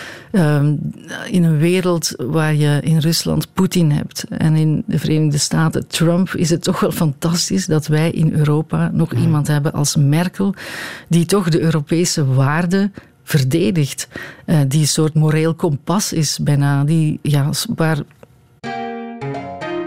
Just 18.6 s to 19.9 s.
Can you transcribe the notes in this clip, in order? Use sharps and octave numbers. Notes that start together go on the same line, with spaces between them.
A#3 G4
C#3
F#2 F5
F3 D#4 F4